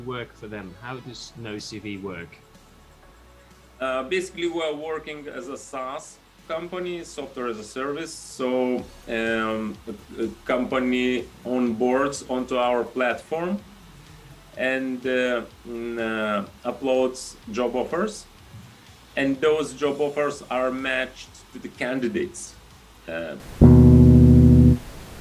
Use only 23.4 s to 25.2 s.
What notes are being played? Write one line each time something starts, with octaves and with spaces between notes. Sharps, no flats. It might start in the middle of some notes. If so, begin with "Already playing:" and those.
D#2 B2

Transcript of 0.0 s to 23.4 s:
work for them? How does NoCV work? Uh, basically, we're working as a SaaS company, software as a service. So, um, a, a company onboards onto our platform and uh, mm, uh, uploads job offers, and those job offers are matched to the candidates' uh,